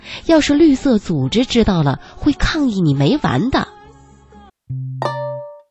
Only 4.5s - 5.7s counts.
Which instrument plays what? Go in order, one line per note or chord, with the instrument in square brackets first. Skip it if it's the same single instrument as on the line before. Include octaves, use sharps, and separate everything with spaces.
[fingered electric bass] C3
[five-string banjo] D5 A#5